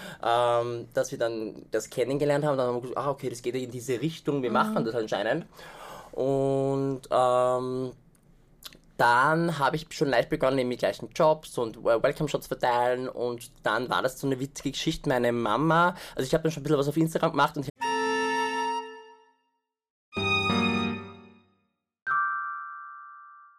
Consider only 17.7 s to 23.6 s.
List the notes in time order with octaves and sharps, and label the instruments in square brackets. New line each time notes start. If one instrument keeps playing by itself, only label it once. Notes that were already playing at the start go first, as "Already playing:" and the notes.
[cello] C4 A4 [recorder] A#5
[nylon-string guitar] E2 G2 G4 [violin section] D#6
[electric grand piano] F#3 G3 A#3
[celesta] D6 E6 F6 G6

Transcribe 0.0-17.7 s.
ähm, dass wir dann das kennengelernt haben, dann haben wir gesagt, ah okay, das geht in diese Richtung, wir machen das anscheinend. Und ähm, dann habe ich schon leicht begonnen, eben die gleichen Jobs und äh, Welcome-Shots verteilen und dann war das so eine witzige Geschichte. Meine Mama, also ich habe dann schon ein bisschen was auf Instagram gemacht und ich